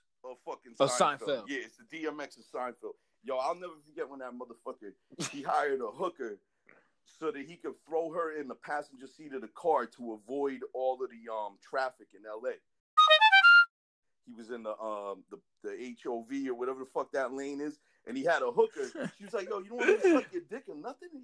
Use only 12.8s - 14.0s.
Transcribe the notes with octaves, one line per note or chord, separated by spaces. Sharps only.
D#6
D#5
A5
G5
F6